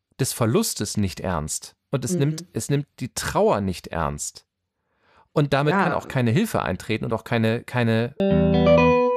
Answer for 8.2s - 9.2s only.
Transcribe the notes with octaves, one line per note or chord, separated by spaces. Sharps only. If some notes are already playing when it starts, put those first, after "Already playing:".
Already playing: G3
E2
B3
D5
B3 B4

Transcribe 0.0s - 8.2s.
des Verlustes nicht ernst und es mhm. nimmt, es nimmt die Trauer nicht ernst. Und damit ja. kann auch keine Hilfe eintreten und auch keine, keine,